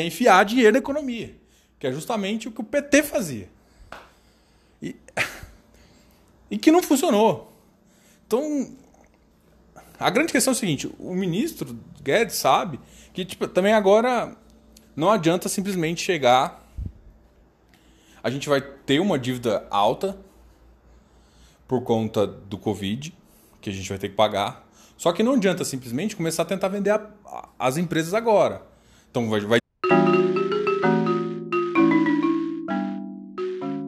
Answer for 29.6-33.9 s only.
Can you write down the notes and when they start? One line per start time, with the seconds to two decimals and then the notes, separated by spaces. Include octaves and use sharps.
29.84 F#4
29.89 E3 G3 B3 D4 F4
30.07 F4
30.13 F#4
30.36 G4
30.52 G#4
30.67 G4
30.83 E3 A3 C4 F#4
31.06 F4
31.53 F4
31.75 E3 A3 C#4 E4
31.91 D#4
32.06 D4
32.23 E4
32.68 G3 B3 D4
33.38 F#4
33.61 D#3 G#3 C#4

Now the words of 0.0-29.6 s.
é enfiar dinheiro na economia. Que é justamente o que o PT fazia. E, e que não funcionou. Então, a grande questão é o seguinte: o ministro Guedes sabe que tipo, também agora não adianta simplesmente chegar. A gente vai ter uma dívida alta por conta do Covid, que a gente vai ter que pagar. Só que não adianta simplesmente começar a tentar vender a, a, as empresas agora. Então vai, vai,